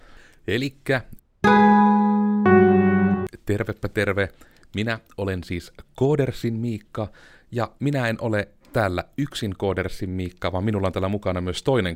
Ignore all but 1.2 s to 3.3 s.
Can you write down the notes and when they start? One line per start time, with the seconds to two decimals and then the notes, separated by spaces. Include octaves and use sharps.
1.44 G#3 G#4 B4
2.46 G2 F#3 G3 F#4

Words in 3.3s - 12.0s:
tervepä terve. Minä olen siis Koodersin Miikka, ja minä en ole täällä yksin Koodersin Miikka, vaan minulla on täällä mukana myös toinen